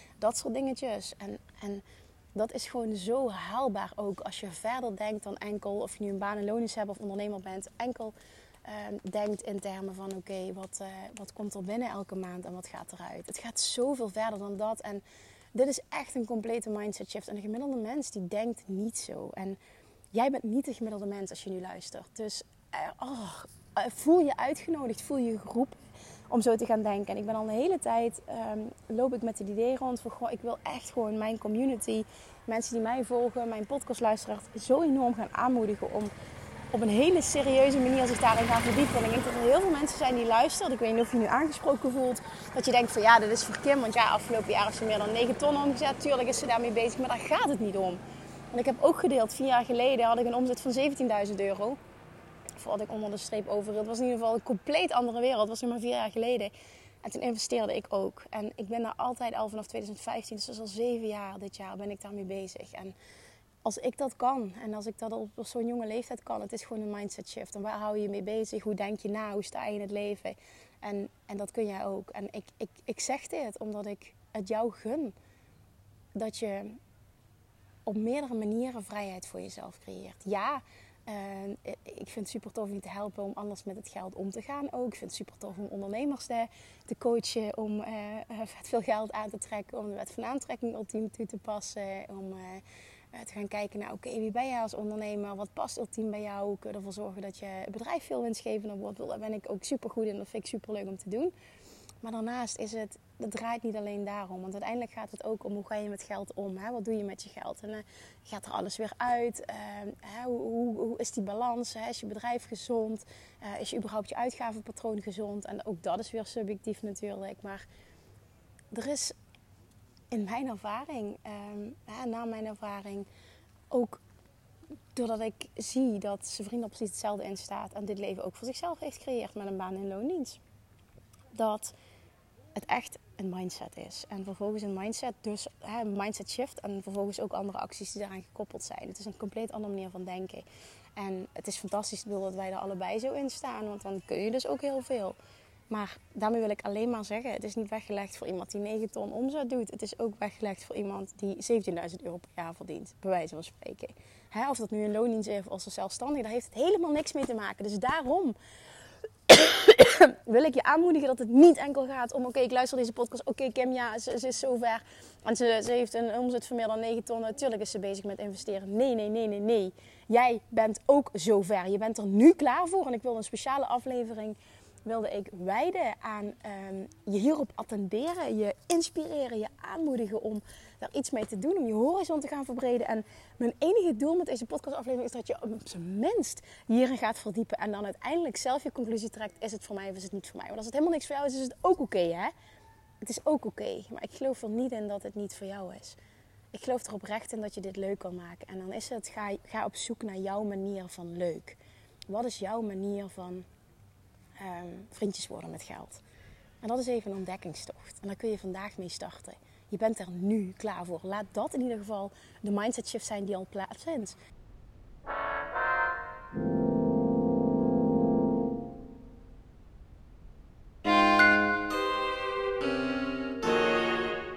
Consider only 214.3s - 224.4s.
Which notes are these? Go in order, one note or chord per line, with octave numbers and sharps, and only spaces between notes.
E2 G#2 A3 C#4
F#3 D#4 F4 A#4 C5
C#2 G2 E3 A3 A#3 C4
G#2 F4 G5
F#6 C7
G4 B4 C5 D#5
C3 C#4 A#4
A#1 D#3 F4 F#4 G#4 A4 C#5 D#5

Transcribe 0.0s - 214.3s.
Dat soort dingetjes. En, en dat is gewoon zo haalbaar ook als je verder denkt dan enkel of je nu een baan en loondienst hebt of ondernemer bent. Enkel um, denkt in termen van oké, wat, uh, wat komt er binnen elke maand en wat gaat eruit. Het gaat zoveel verder dan dat. En dit is echt een complete mindset shift. En de gemiddelde mens die denkt niet zo. En jij bent niet de gemiddelde mens als je nu luistert. Dus uh, oh, uh, voel je uitgenodigd, voel je geroepen om zo te gaan denken. En ik ben al een hele tijd, um, loop ik met het idee rond van, goh, ik wil echt gewoon mijn community, mensen die mij volgen, mijn podcastluisteraars, zo enorm gaan aanmoedigen om op een hele serieuze manier zich daarin gaan verdiepen. En ik denk dat er heel veel mensen zijn die luisteren. Ik weet niet of je nu aangesproken voelt. Dat je denkt van ja, dit is voor Kim. Want ja, afgelopen jaar heeft ze meer dan 9 ton omgezet. Tuurlijk is ze daarmee bezig, maar daar gaat het niet om. En ik heb ook gedeeld, vier jaar geleden had ik een omzet van 17.000 euro. Voordat ik onder de streep over. Het was in ieder geval een compleet andere wereld. Het was nu maar vier jaar geleden. En toen investeerde ik ook. En ik ben daar altijd al vanaf 2015, dus dat is al zeven jaar dit jaar, ben ik daarmee bezig. En als ik dat kan en als ik dat op zo'n jonge leeftijd kan, het is gewoon een mindset shift. En waar hou je je mee bezig? Hoe denk je na? Hoe sta je in het leven? En, en dat kun jij ook. En ik, ik, ik zeg dit omdat ik het jou gun. Dat je op meerdere manieren vrijheid voor jezelf creëert. Ja, uh, ik vind het super tof om je te helpen om anders met het geld om te gaan ook. Ik vind het super tof om ondernemers te, te coachen, om uh, veel geld aan te trekken, om de wet van aantrekking ultiem toe te passen, om... Uh, te gaan kijken naar, oké, wie ben jij als ondernemer? Wat past ultiem bij jou? Hoe kun je ervoor zorgen dat je bedrijf veel winstgevender wordt? Daar ben ik ook super goed in. Dat vind ik super leuk om te doen. Maar daarnaast is het, dat draait niet alleen daarom. Want uiteindelijk gaat het ook om hoe ga je met geld om? Hè? Wat doe je met je geld? En uh, gaat er alles weer uit? Uh, hè? Hoe, hoe, is die balans? Hè? Is je bedrijf gezond? Uh, is je überhaupt je uitgavenpatroon gezond? En ook dat is weer subjectief natuurlijk. Maar er is in mijn ervaring, um, na mijn ervaring, ook doordat ik zie dat zijn vrienden precies hetzelfde in staat en dit leven ook voor zichzelf heeft gecreëerd met een baan in loondienst. Dat het echt een mindset is. En vervolgens een mindset, dus hè, een mindset shift. En vervolgens ook andere acties die daaraan gekoppeld zijn. Het is een compleet andere manier van denken. En het is fantastisch dat wij er allebei zo in staan. Want dan kun je dus ook heel veel. Maar daarmee wil ik alleen maar zeggen: het is niet weggelegd voor iemand die 9 ton omzet doet. Het is ook weggelegd voor iemand die 17.000 euro per jaar verdient, bij wijze van spreken. Hè, of dat nu een loondienst is of als zelfstandig, daar heeft het helemaal niks mee te maken. Dus daarom wil ik je aanmoedigen dat het niet enkel gaat om: oké, ik luister deze podcast. Oké, Kim, ja, ze, ze, is zover. En ze, ze heeft een omzet van meer dan 9 ton. Natuurlijk is ze bezig met investeren. Nee, nee, nee, nee, nee. Jij bent ook zover. Je bent er nu klaar voor. En ik wil een speciale aflevering wilde ik wijden aan um, je hierop attenderen, je inspireren, je aanmoedigen om daar iets mee te doen, om je horizon te gaan verbreden. En mijn enige doel met deze podcastaflevering is dat je op zijn minst hierin gaat verdiepen en dan uiteindelijk zelf je conclusie trekt: is het voor mij of is het niet voor mij? Want als het helemaal niks voor jou is, is het ook oké, hè? Het is ook oké, maar ik geloof er niet in dat het niet voor jou is. Ik geloof er oprecht in dat je dit leuk kan maken. En dan is het, ga, ga op zoek naar jouw manier van leuk. Wat is jouw manier van um, vriendjes worden met geld. En dat is even een ontdekkingstocht. En daar kun je vandaag mee starten. Je bent er nu klaar voor. Laat dat in ieder geval de mindset shift zijn die al plaatsvindt.